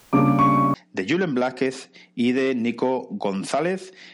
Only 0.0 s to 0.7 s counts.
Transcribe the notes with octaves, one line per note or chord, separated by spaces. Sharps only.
C#3 G3 A#3 D4 D6
C#6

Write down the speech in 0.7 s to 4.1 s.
de Julen Blázquez y de Nico González,